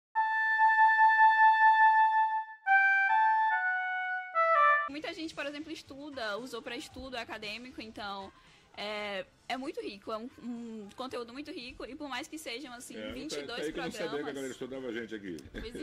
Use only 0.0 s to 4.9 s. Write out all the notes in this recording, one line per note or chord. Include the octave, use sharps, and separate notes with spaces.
A5
G5
A5
F#5
E5
D5